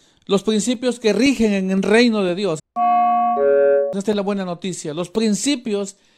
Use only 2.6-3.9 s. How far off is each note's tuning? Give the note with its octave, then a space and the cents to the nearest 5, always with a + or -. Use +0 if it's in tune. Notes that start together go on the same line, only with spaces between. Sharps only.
A#3 +0 F5 +40 C#6 +20
G#4 +10 C#5 +30